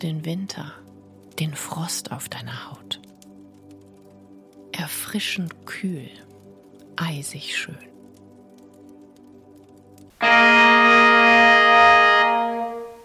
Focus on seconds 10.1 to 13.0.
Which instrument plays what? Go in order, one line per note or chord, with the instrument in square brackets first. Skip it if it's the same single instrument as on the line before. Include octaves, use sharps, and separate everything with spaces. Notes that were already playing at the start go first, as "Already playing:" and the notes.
[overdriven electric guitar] A#3 [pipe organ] G#4 D#5